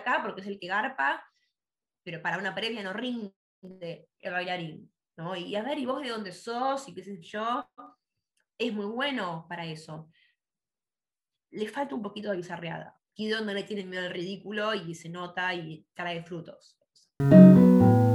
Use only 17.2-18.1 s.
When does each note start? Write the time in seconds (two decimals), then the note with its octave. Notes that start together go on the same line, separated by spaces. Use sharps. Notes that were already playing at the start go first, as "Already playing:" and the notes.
Already playing: C#3
17.31 F#3 D#4
17.56 B3
17.80 A2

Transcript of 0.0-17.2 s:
acá porque es el que garpa, pero para una previa no rinde el bailarín, ¿no? Y a ver, ¿y vos de dónde sos? Y qué sé yo, es muy bueno para eso. Le falta un poquito de bizarreada. Guido no le tiene miedo al ridículo y se nota y trae frutos.